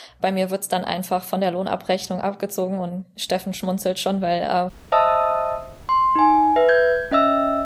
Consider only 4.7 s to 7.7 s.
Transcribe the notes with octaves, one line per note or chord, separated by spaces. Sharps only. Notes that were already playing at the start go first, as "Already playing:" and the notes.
C5 D#5 E5 A5 D#6 E6
C6
D#4 G#5
B4 E5
G6 G#6
C#4 D#5 E5 E6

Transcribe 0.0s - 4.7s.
Bei mir wird's dann einfach von der Lohnabrechnung abgezogen und Steffen schmunzelt schon, weil äh,